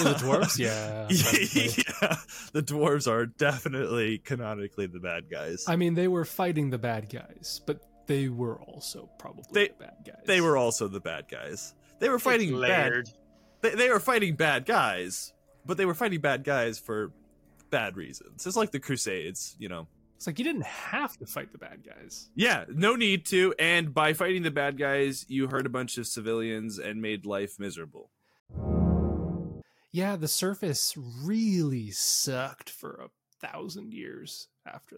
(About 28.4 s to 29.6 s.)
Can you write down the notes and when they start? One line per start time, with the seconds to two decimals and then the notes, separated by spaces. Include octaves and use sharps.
28.55 F1 D#2 G#2 D#3 F3